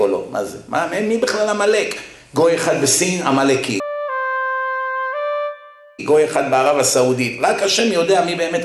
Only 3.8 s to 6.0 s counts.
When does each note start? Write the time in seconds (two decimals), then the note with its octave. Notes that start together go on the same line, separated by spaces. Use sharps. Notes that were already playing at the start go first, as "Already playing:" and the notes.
Already playing: D5
4.09 C5
5.14 D5